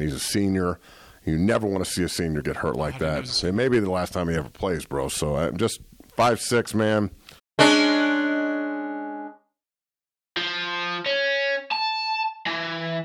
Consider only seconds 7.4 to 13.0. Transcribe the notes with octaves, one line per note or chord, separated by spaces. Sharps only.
G#3 C#4 D4
F3
C#4
A5
E3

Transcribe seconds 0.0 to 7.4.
he's a senior. You never want to see a senior get hurt like I didn't know he that. It may be the last time he ever plays, bro. So I'm just five six, man.